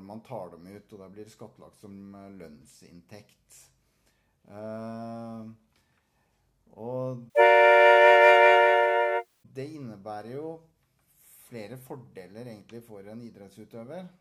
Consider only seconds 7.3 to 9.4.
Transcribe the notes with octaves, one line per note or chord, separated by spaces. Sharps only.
F#4 A#4 D5 F5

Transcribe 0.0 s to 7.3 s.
man tar dem ut, og da blir det skattlagt som lønnsinntekt. Og